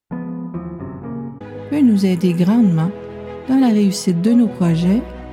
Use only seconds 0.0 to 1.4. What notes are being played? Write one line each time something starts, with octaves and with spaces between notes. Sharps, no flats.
F3 G#3 B3
D#2 E3 F3
G1 F#2 C3
A#2 C#3 A#3